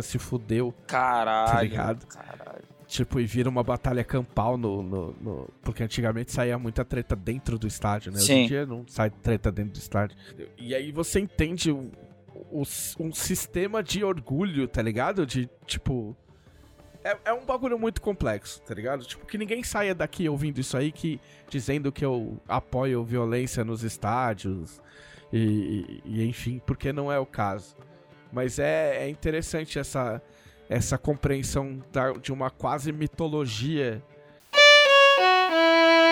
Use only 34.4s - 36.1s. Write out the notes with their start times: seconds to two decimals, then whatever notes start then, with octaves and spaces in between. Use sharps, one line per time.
34.55 D5
34.88 C#5
35.20 F#4
35.53 E4